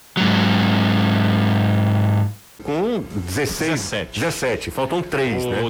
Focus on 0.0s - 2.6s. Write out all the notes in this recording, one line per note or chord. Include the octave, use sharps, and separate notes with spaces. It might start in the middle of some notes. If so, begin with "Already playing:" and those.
G#2 F#3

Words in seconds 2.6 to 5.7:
Com 16. 17. 17. Faltam três, O né?